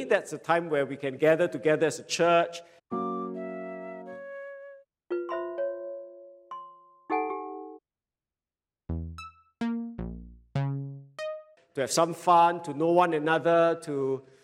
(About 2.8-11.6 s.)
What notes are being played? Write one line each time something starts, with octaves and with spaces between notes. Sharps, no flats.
F#3 A#3 C#4 D6
E5
C#5
F4 B4
C5 E5 B5 C6
C#5
C6
D#4 G4 A4 F#5 G#5
G4
E2
E6
A#3
A#1
C#3
D#5